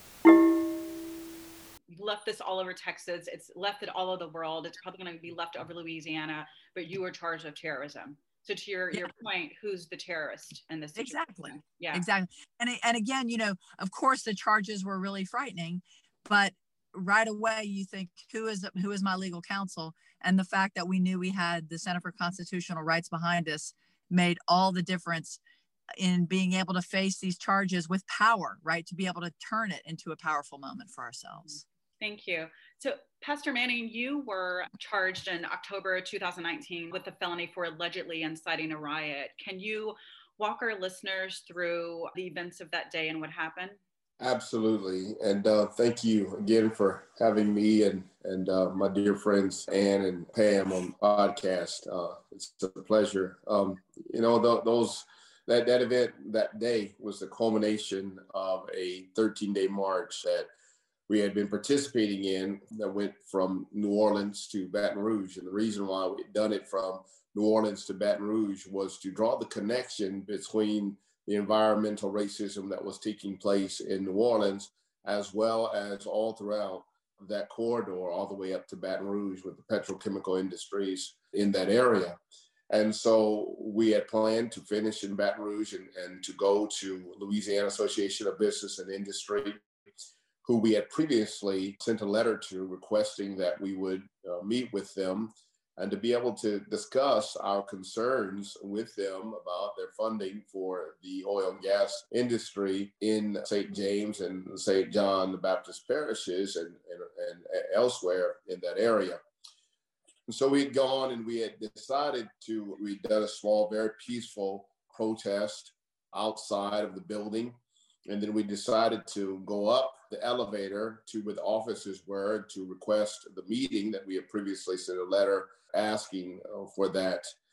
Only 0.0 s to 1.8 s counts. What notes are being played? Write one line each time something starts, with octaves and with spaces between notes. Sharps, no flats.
E4 G4 D#5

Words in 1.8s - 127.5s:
left this all over Texas. It's left it all over the world. It's probably going to be left over Louisiana, but you were charged of terrorism. So to your, yeah. your point, who's the terrorist in this situation? Exactly. Yeah. Exactly. And, and again, you know, of course the charges were really frightening, but right away you think who is who is my legal counsel and the fact that we knew we had the center for constitutional rights behind us made all the difference in being able to face these charges with power right to be able to turn it into a powerful moment for ourselves Thank you. So, Pastor Manning, you were charged in October 2019 with a felony for allegedly inciting a riot. Can you walk our listeners through the events of that day and what happened? Absolutely. And uh, thank you again for having me and, and uh, my dear friends Anne and Pam on podcast. Uh, it's a pleasure. Um, you know, th- those that, that event that day was the culmination of a 13 day march that we had been participating in that went from New Orleans to Baton Rouge. And the reason why we'd done it from New Orleans to Baton Rouge was to draw the connection between the environmental racism that was taking place in New Orleans, as well as all throughout that corridor, all the way up to Baton Rouge with the petrochemical industries in that area. And so we had planned to finish in Baton Rouge and, and to go to Louisiana Association of Business and Industry who we had previously sent a letter to requesting that we would uh, meet with them and to be able to discuss our concerns with them about their funding for the oil and gas industry in St. James and St. John the Baptist parishes and, and, and elsewhere in that area. And so we had gone and we had decided to, we'd done a small, very peaceful protest outside of the building and then we decided to go up the elevator to where the officers were to request the meeting that we had previously sent a letter asking uh, for that.